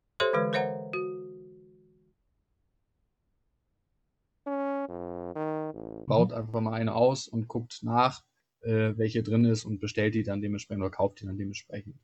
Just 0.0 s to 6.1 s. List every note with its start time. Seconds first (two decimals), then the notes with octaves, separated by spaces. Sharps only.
0.20 G4 A4 C5 C#5 E5 C6
0.33 D3 E3 G#3 B4
0.53 A#4 C5 C#5 E5 F#5 A#5
0.93 F#4
4.47 C#4
4.89 F2
5.35 D#3
5.73 A1